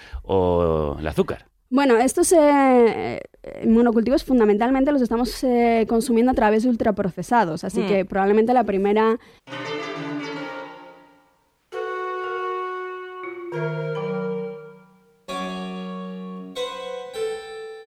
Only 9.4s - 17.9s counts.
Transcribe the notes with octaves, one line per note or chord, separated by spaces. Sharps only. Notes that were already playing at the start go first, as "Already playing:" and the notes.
B2 D4
D4 A4
E4 F4 G4
C#3
C#4 A4
F2 A#4
F#4 A4 B4
A#4
F4
D#3 A#4 C5 E5
F#3 G5 B5
F#2 C#4 G#5 D6
B4 C5 F#5 C#6
A4 G5